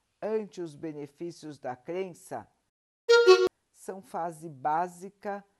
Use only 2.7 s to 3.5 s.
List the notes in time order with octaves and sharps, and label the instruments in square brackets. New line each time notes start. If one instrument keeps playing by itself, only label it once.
[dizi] A#4
F#4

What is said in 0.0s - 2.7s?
ante os benefícios da crença,